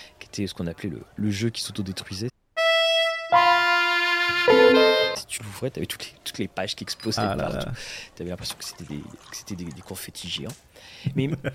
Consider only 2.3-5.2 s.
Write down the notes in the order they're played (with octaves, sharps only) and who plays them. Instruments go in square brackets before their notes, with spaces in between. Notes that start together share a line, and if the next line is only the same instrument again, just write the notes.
[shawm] E5
[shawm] F4 [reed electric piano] F5 B5 C6
[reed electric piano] C4 A4 B4 [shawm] F4
[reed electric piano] A4 D#5 [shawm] C5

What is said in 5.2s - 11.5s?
Si tu l'ouvrais, tu avais toutes les, toutes les pages qui explosaient ah partout. Tu avais l'impression que c'était des, des, confettis géants. Mais